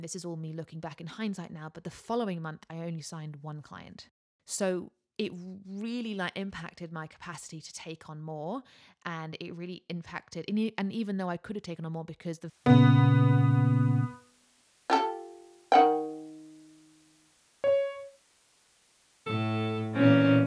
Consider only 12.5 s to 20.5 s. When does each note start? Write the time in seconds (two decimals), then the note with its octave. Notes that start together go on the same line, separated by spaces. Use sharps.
12.66 A#2 C#3 B3
14.90 F4 G4 A4
15.72 D#3 F#5 G5
17.64 C#5
19.27 A2 A4
19.95 A#2 E3 A#3 C4 C#4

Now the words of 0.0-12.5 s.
This is all me looking back in hindsight now, but the following month I only signed one client. So it really like impacted my capacity to take on more and it really impacted and even though i could have taken on more because the